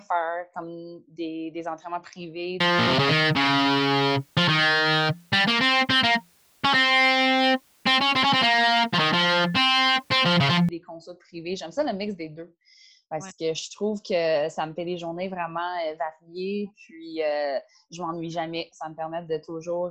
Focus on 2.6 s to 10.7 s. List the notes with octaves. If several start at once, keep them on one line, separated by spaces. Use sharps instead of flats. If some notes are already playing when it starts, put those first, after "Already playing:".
Already playing: F3
A#2
C3
C#3
D#3
C#3
F3
D#3
G3
A#3
C4
C4
A#3
C#4
C4
C4
C#4
C4
C#4
C4
A#3
F3
D#3
F3
C4
C4
F3
C#3
F3